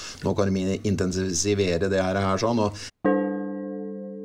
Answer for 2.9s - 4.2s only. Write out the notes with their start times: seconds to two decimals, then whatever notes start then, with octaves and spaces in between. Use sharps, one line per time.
3.05 G3 D4 A4 C5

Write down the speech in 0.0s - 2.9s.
Nå kan de intensivere det her. her sånn, og